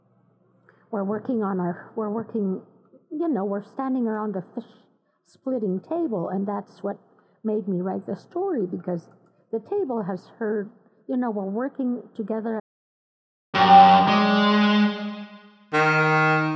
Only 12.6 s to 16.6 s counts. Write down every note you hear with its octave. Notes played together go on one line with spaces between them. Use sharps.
F#2 G3 G4
G#3 D5
D#3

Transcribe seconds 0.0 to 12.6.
we're working on our, we're working, you know, we're standing around the fish splitting table, and that's what made me write the story because the table has heard, you know, we're working together